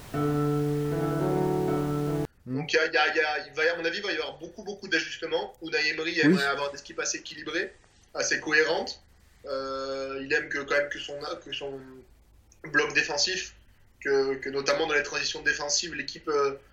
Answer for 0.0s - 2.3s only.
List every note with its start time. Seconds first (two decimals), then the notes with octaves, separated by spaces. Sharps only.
0.14 D3
0.91 E3
1.01 D3
1.10 E3
1.20 F#3
1.29 E3
1.68 D3
2.07 E3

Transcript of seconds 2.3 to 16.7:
Mhm. Donc il, y a, il y a- il y a- il va, à mon avis, il va y avoir beaucoup, beaucoup d'ajustements. Unai Emery Oui. aimerait avoir des skips assez équilibrées, assez cohérentes. Euh, il aime que, quand même que son, que son bloc défensif, que, que notamment dans les transitions défensives, l'équipe euh,